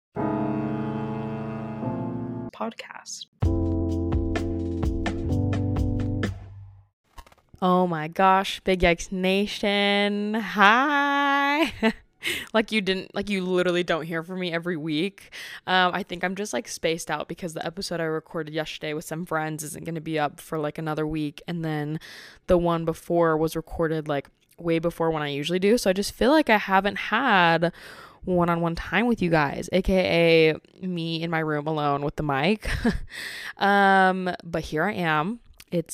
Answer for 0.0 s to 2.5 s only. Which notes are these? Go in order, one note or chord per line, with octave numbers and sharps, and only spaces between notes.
C#2 A2 C#3 A3 D#4
C2 A#2 F3 C4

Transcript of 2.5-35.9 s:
podcast. Oh my gosh, Big Yikes Nation. Hi. like you didn't like you literally don't hear from me every week um i think i'm just like spaced out because the episode i recorded yesterday with some friends isn't going to be up for like another week and then the one before was recorded like way before when i usually do so i just feel like i haven't had one-on-one time with you guys aka me in my room alone with the mic. Um but here i am. It's